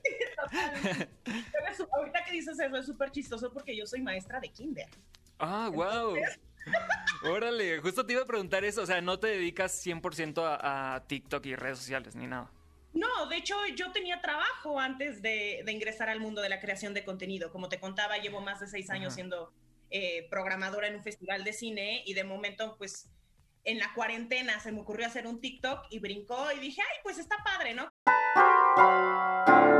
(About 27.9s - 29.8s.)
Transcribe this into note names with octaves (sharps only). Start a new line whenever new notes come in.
B4 A5 A#5
F#4 G4 A#4 C5
F#3 F5 B5
A2 D3 C4 F4